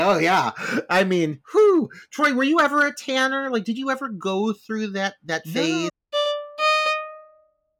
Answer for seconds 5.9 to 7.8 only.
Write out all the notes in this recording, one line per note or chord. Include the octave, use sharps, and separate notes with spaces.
D5
D#5